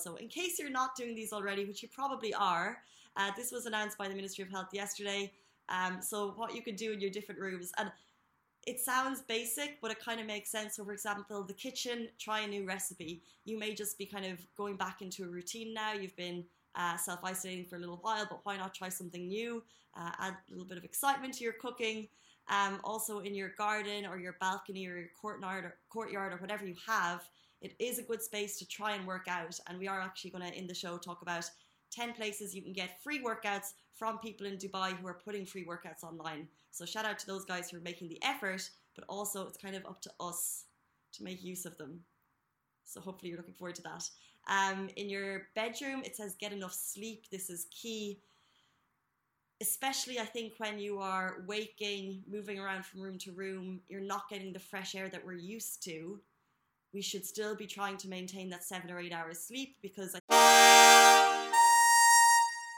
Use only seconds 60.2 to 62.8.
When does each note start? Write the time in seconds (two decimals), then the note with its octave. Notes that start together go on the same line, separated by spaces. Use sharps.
60.31 A#3 D#4 G4
61.54 A#5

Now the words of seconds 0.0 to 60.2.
So, in case you're not doing these already, which you probably are, uh, this was announced by the Ministry of Health yesterday. Um, so, what you can do in your different rooms. And it sounds basic, but it kind of makes sense. So, for example, the kitchen, try a new recipe. You may just be kind of going back into a routine now. You've been uh, self isolating for a little while, but why not try something new? Uh, add a little bit of excitement to your cooking. Um, also in your garden or your balcony or your courtyard or, courtyard or whatever you have, it is a good space to try and work out. And we are actually going to, in the show, talk about 10 places you can get free workouts from people in Dubai who are putting free workouts online. So shout out to those guys who are making the effort, but also it's kind of up to us to make use of them. So hopefully you're looking forward to that. Um, in your bedroom, it says get enough sleep. This is key especially I think when you are waking, moving around from room to room, you're not getting the fresh air that we're used to. We should still be trying to maintain that seven or eight hours sleep because I